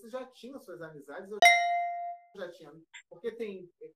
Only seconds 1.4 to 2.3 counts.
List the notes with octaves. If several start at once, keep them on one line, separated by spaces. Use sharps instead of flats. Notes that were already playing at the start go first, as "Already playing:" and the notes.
F5 C7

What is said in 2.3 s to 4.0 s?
já tinha. Porque tem